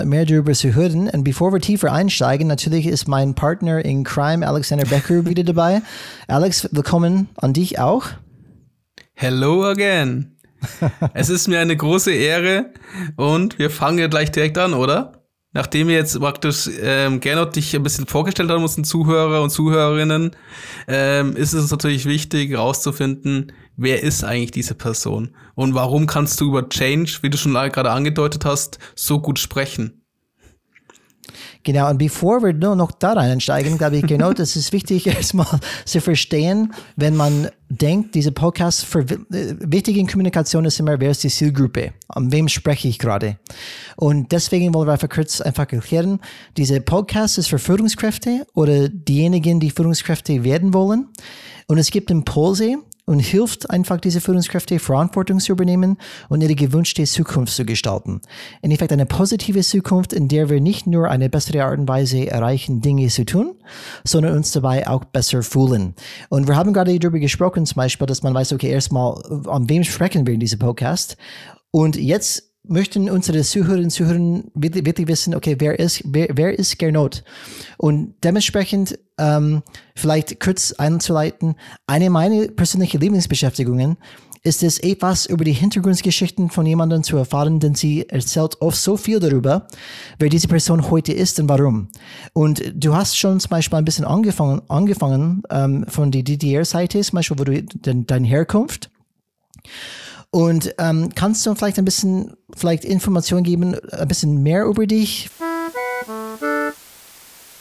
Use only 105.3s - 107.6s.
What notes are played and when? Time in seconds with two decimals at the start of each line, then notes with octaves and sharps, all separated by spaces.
105.41 E4
105.74 B4 F#5
106.08 A3
106.41 D4 A4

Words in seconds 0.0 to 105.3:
mehr darüber zu hören. Und bevor wir tiefer einsteigen, natürlich ist mein Partner in Crime, Alexander Becker, wieder dabei. Alex, willkommen an dich auch. Hello again. es ist mir eine große Ehre und wir fangen ja gleich direkt an, oder? Nachdem wir jetzt praktisch ähm, Gernot dich ein bisschen vorgestellt haben, unseren Zuhörer und Zuhörerinnen, ähm, ist es natürlich wichtig herauszufinden, wer ist eigentlich diese Person und warum kannst du über Change, wie du schon gerade angedeutet hast, so gut sprechen? Genau, und bevor wir nur noch da reinsteigen, glaube ich, genau, das ist wichtig, erstmal zu verstehen, wenn man denkt, diese Podcast für äh, wichtige in Kommunikation ist immer, wer ist die Zielgruppe? An wem spreche ich gerade? Und deswegen wollen wir einfach kurz einfach erklären, diese Podcast ist für Führungskräfte oder diejenigen, die Führungskräfte werden wollen. Und es gibt Impulse, und hilft einfach diese Führungskräfte Verantwortung zu übernehmen und ihre gewünschte Zukunft zu gestalten. In Effekt eine positive Zukunft, in der wir nicht nur eine bessere Art und Weise erreichen, Dinge zu tun, sondern uns dabei auch besser fühlen. Und wir haben gerade darüber gesprochen, zum Beispiel, dass man weiß, okay, erstmal, an wem sprechen wir in diesem Podcast? Und jetzt möchten unsere Zuhörerinnen und Zuhörer wirklich, wissen, okay, wer ist, wer, wer ist Gernot? Und dementsprechend ähm, vielleicht kurz einzuleiten, eine meiner persönlichen Lieblingsbeschäftigungen ist es etwas über die Hintergrundgeschichten von jemandem zu erfahren, denn sie erzählt oft so viel darüber, wer diese Person heute ist und warum. Und du hast schon zum Beispiel ein bisschen angefangen, angefangen ähm, von der DDR-Seite, zum Beispiel, wo du deine Herkunft. Und ähm, kannst du vielleicht ein bisschen vielleicht Informationen geben, ein bisschen mehr über dich,